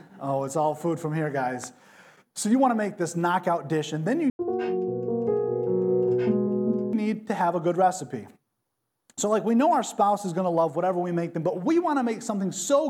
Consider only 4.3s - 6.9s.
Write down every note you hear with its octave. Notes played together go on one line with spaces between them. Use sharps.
F4
A#3 F#4
F#3
B2
A#3
A#3 G#4
B2
F#3
B2
B2
G#3
B2
G#3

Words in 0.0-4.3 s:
Oh, it's all food from here, guys. So you want to make this knockout dish, and then you